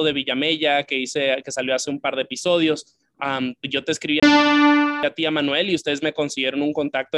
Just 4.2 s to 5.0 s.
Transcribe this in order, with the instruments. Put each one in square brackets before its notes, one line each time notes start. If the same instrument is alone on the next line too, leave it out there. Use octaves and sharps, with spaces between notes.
[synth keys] D4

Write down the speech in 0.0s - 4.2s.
de Villamella que hice, que salió hace un par de episodios, Um, yo te escribí